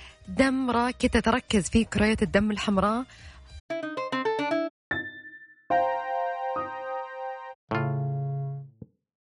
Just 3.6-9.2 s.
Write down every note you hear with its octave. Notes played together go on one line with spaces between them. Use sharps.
E4
D#4
C5
C4
A4
D4
E4
A6
C5 F5 G5 A#5
D#6
A2 C#3 F4